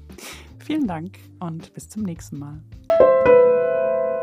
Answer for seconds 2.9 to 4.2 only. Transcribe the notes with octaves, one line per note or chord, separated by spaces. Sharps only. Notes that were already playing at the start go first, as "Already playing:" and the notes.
Already playing: E5
C5
B4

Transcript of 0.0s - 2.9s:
Vielen Dank und bis zum nächsten Mal.